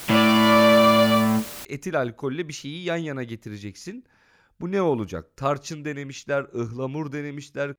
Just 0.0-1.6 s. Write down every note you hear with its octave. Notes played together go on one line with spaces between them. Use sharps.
A2 D5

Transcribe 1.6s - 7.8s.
etil alkolle bir şeyi yan yana getireceksin. Bu ne olacak? Tarçın denemişler, ıhlamur denemişler.